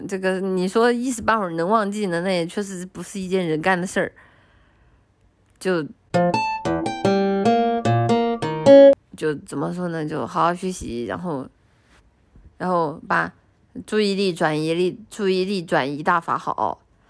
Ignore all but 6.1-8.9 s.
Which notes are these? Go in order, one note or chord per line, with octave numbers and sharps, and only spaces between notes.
F3
A5
E2
G5
G3
A#3
A#2
A#3
D#3
C#4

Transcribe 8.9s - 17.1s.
就怎么说呢？就好好学习，然后，然后把注意力转移力注意力转移大法好。